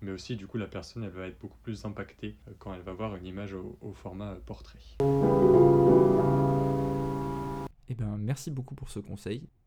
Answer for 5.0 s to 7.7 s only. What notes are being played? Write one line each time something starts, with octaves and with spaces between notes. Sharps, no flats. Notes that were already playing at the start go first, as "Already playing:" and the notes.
Already playing: C#3 G#4
E3 G3 B3
F#4
C#3 F4
E3 G3 B3 F#4
C#3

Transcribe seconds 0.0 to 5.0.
mais aussi du coup la personne elle va être beaucoup plus impactée euh, quand elle va voir une image au, au format portrait.